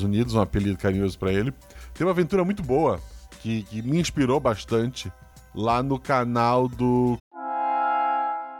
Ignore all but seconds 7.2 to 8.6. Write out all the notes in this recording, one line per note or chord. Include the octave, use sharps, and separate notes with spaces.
C4 E4 F5 G#5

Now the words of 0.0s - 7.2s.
Unidos, um apelido carinhoso pra ele. Tem uma aventura muito boa que, que me inspirou bastante lá no canal do